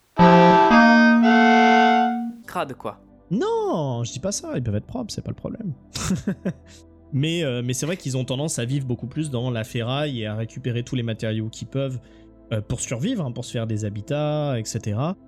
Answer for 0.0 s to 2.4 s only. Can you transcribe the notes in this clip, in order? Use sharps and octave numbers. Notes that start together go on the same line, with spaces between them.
F3 E4 G4 A5
A#3 D#4
A3 F5 F#5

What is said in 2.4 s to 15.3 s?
crades quoi. Non, je dis pas ça, ils peuvent être propres, c'est pas le problème. mais euh, mais c'est vrai qu'ils ont tendance à vivre beaucoup plus dans la ferraille et à récupérer tous les matériaux qu'ils peuvent euh, pour survivre, hein, pour se faire des habitats, etc.